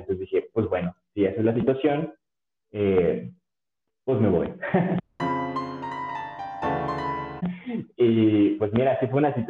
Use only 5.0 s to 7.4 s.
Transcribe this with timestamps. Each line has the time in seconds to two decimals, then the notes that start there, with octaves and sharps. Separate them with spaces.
5.20 F2 C#3 F3 B5
5.56 C6
5.82 A#5
5.91 B5
6.09 A#5
6.15 A5
6.39 G5
6.62 D2 C#3 E3 A3 A5
6.88 C6
6.98 B5